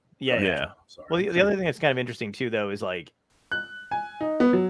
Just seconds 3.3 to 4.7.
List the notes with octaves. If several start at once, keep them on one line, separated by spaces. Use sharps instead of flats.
F#6
G#5
D#4
B3
F#3